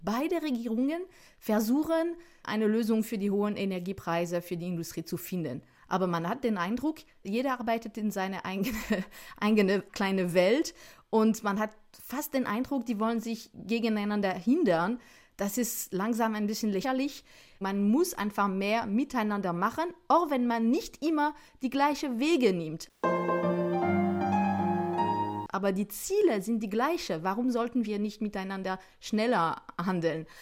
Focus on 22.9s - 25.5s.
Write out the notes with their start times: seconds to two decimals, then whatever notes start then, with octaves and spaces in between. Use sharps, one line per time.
23.04 F3 C5
23.28 C5
23.43 F3 D5
23.73 G5
23.82 G2 F5
24.21 G2 G5
24.32 G#5
24.44 G5
24.59 F3 G#5
24.93 G#5
24.98 G#2 A#5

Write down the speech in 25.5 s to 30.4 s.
Aber die Ziele sind die gleichen. Warum sollten wir nicht miteinander schneller handeln?